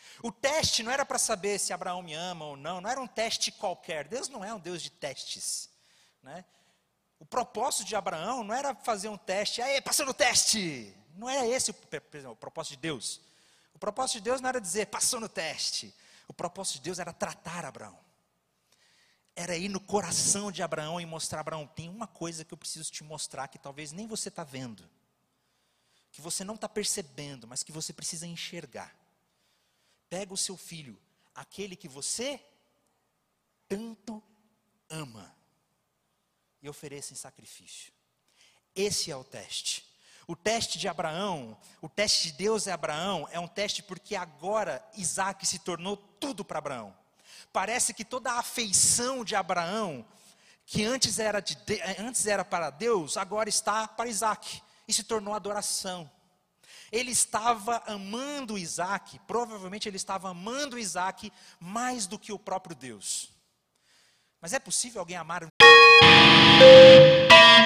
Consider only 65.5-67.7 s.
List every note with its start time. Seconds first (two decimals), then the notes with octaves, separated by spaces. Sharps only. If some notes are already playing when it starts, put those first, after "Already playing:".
65.61 A#4 G#5 C#6 A#6
66.02 C#2 E3
66.60 C5
67.30 A#3 E5 B5 B6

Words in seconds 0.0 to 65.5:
O teste não era para saber se Abraão me ama ou não, não era um teste qualquer. Deus não é um Deus de testes. Né? O propósito de Abraão não era fazer um teste, aí, passou no teste. Não era esse o, propósito de Deus. O propósito de Deus não era dizer, passou no teste. O propósito de Deus era tratar Abraão. Era ir no coração de Abraão e mostrar, Abraão, tem uma coisa que eu preciso te mostrar que talvez nem você está vendo. Que você não está percebendo, mas que você precisa enxergar pega o seu filho, aquele que você tanto ama, e ofereça em sacrifício. Esse é o teste. O teste de Abraão, o teste de Deus é Abraão, é um teste porque agora Isaac se tornou tudo para Abraão. Parece que toda a afeição de Abraão, que antes era, de, antes era para Deus, agora está para Isaac. E se tornou adoração. Ele estava amando Isaac, provavelmente ele estava amando Isaac mais do que o próprio Deus. Mas é possível alguém amar